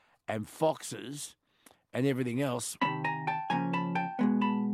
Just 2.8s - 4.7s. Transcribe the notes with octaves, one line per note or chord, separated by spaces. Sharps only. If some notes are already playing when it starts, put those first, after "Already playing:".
C3 D#3 G#3 C#4 A5 B5
G#5 A#5
G5 A5
C#3 F3 A#3 C#4 G#5 A#5
A5 B5
G5 A5
B2 G#3 B3
A5 B5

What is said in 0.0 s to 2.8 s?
and foxes and everything else.